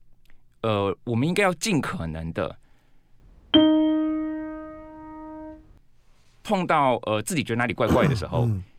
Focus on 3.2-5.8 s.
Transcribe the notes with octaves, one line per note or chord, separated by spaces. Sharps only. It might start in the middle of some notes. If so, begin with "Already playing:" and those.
D#4 G7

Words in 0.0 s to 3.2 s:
呃，我们应该要尽可能的